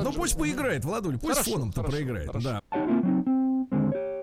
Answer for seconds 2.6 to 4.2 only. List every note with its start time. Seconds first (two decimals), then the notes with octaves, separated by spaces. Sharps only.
2.72 D#4 G4 C#5 F#5 A5
2.87 A#3 C4 E4 F4
3.03 F#3 C4 D#4
3.27 C4
3.72 D#2 D3 G#3 C4
3.92 G4 C#5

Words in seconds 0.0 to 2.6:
Вот, ну пусть поиграет, Владуль, пусть Хорошо, фоном-то хорошо, проиграет. хорошо.